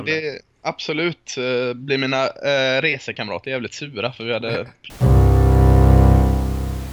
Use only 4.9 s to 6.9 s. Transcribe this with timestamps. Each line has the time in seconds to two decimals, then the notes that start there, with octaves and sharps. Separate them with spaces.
5.01 C2 G2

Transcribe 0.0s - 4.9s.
om det? det absolut eh, blir mina eh, resekamrater jävligt sura för vi hade